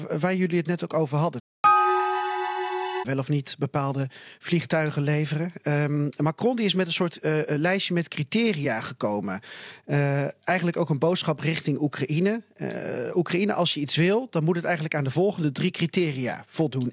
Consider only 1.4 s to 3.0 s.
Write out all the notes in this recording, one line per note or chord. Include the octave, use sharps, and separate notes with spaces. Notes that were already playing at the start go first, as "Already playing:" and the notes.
F#4 G#5 A5 B5 D#6 G6